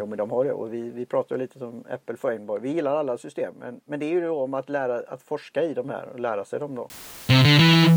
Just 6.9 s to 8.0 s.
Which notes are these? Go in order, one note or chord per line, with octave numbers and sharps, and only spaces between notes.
C3
D3
E3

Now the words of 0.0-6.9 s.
Jo men de har det. Och vi, vi pratar lite som Apple Framework. Vi gillar alla system. Men, men det är ju då om att lära att forska i de här och lära sig dem då.